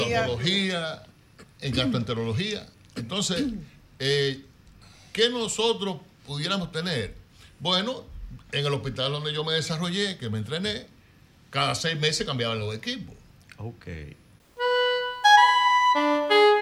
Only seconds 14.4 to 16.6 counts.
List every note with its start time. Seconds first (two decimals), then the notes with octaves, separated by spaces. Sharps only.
14.59 B4
15.25 G#5
15.37 B5
15.95 D4
16.30 G#4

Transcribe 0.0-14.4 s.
oftalmología, en gastroenterología. Entonces, eh, ¿qué nosotros pudiéramos tener? Bueno, en el hospital donde yo me desarrollé, que me entrené, cada seis meses cambiaban los equipos. Ok.